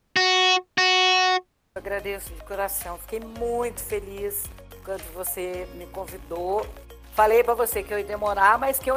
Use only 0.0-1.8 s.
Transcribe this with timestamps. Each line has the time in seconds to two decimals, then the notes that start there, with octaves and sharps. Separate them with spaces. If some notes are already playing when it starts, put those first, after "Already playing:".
0.16 F#4
0.78 F#4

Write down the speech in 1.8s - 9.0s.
agradeço de coração. Fiquei muito feliz quando você me convidou. Falei para você que eu ia demorar, mas que eu